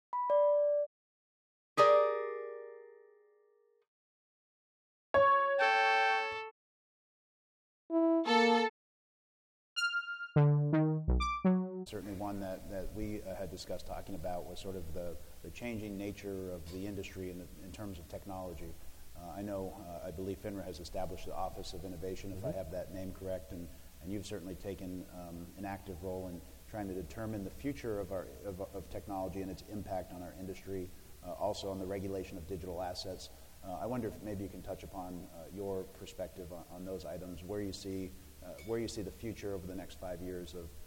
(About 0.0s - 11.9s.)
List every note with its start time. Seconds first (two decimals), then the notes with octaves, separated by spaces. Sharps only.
0.13 B5
0.30 D5
1.77 G4 G#4 A#4 D5
5.14 C#5 C#6
5.59 A4 G5
7.91 E4
8.27 A#3 A4
9.76 F6
10.36 D3
10.72 D#3
11.08 B1
11.20 D6
11.44 F#3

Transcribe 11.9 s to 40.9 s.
certainly one that, that we uh, had discussed talking about, was sort of the, the changing nature of the industry in, the, in terms of technology. Uh, I know, uh, I believe FINRA has established the Office of Innovation, if I have that name correct, and, and you've certainly taken um, an active role in trying to determine the future of, our, of, of technology and its impact on our industry, uh, also on the regulation of digital assets. Uh, I wonder if maybe you can touch upon uh, your perspective on, on those items, where you see uh, where you see the future over the next five years of,